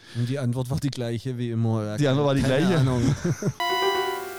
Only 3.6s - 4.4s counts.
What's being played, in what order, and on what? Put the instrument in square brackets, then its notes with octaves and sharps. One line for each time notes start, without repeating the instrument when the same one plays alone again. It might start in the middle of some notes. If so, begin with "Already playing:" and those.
Already playing: [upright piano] F4 [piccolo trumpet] B5
[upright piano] F#4
G4
F#4